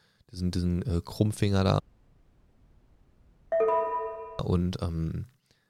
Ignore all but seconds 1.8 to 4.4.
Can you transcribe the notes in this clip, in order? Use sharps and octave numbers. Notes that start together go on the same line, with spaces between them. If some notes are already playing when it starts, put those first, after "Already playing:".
E5
A4
B5